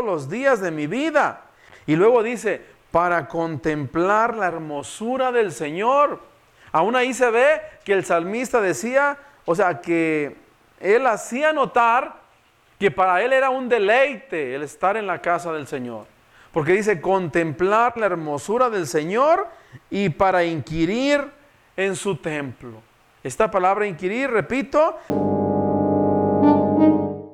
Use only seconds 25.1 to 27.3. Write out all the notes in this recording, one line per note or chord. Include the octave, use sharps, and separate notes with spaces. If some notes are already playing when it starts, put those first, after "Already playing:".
Already playing: G#1 G2 D3 G#3
D4
D#4